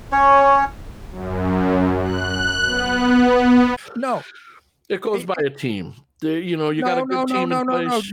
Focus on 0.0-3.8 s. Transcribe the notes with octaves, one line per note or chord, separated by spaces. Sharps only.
C#4 C#5
F#2
F#6
B3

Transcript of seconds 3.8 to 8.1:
No, it goes by a team. The- you know, you got a good team no, in no, place.